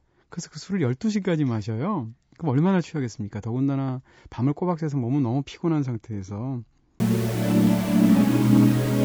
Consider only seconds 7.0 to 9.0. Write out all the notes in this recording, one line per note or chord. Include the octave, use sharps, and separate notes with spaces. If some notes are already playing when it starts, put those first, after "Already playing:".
Already playing: A#2 F#3 A3
D4 E4
B2 G#3 C#4 D#4
C#4 D#4
C#4 D#4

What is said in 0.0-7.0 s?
그래서 그 술을 12시까지 마셔요. 그럼 얼마나 취하겠습니까? 더군다나 밤을 꼬박 새서 몸은 너무 피곤한 상태에서